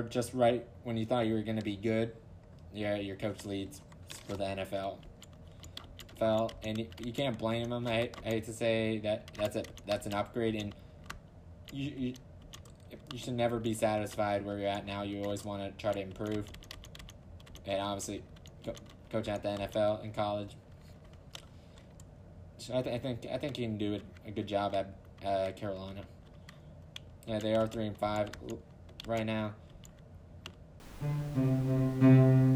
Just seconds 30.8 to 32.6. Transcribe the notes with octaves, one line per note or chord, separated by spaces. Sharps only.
D3
C3
C3
C3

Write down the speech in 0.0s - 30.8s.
just right when you thought you were going to be good. Yeah, your coach leads for the NFL. Fell and you, you can't blame him. I, I hate to say that that's a that's an upgrade, and you, you you should never be satisfied where you're at now. You always want to try to improve. And obviously, co- coach at the NFL in college. So I, th- I think I think he can do a, good job at uh, Carolina. Yeah, they are three and five right now.